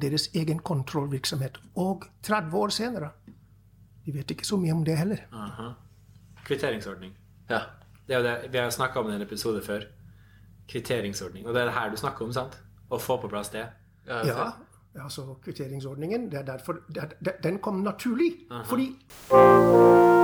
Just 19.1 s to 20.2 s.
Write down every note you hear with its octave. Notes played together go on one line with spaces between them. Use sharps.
A#1 A#2 F3 G4 C5
F4 A#4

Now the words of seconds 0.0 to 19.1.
deres egen kontrollvirksomhet. Og 30 år senere de vet ikke så mye om det heller. Aha. Kvitteringsordning. Ja. Det er jo det, vi har snakka om det i en episode før. Kvitteringsordning. Og det er det her du snakker om, sant? Å få på plass det. Ja, Ja, altså kvitteringsordningen. Det er derfor, det er, det, Den kom naturlig. Fordi